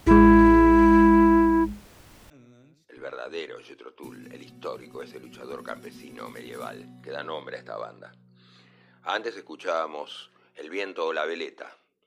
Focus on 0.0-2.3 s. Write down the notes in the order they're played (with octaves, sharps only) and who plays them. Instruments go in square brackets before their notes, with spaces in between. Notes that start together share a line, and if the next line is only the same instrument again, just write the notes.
[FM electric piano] A1 G#3 [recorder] E4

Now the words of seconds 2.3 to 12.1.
el verdadero Jethro Tull, el histórico, ese luchador campesino medieval que da nombre a esta banda. Antes escuchábamos El viento o la veleta